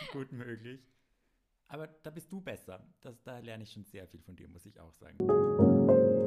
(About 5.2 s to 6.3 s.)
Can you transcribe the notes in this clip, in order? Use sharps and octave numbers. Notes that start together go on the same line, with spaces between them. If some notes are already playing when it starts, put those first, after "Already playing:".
Already playing: G#2 F#3 A#3 C#4 F#4
G#4
G#2 F#3 A#3 C#4 A#4
C5